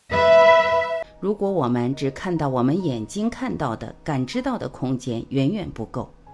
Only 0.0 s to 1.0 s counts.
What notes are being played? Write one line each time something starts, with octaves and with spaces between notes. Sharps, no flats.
B4 E5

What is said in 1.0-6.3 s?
如果我们只看到我们眼睛看到的、感知到的空间，远远不够，